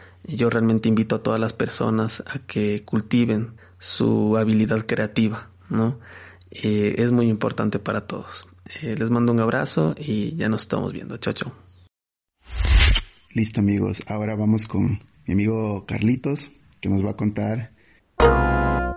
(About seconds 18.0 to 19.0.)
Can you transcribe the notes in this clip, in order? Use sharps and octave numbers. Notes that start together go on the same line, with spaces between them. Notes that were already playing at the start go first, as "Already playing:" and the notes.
B1 C3 G#3 B3 F4 G#4 A#4 D#5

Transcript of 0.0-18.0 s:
Yo realmente invito a todas las personas a que cultiven su habilidad creativa, ¿no? Eh, es muy importante para todos. Eh, les mando un abrazo y ya nos estamos viendo. Chao, chao. Listo amigos, ahora vamos con mi amigo Carlitos, que nos va a contar